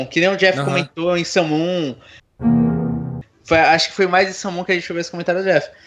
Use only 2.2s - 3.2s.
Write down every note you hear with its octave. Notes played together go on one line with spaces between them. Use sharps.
E2 C3 A#3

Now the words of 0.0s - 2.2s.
Que nem o Jeff uhum. comentou em Samun.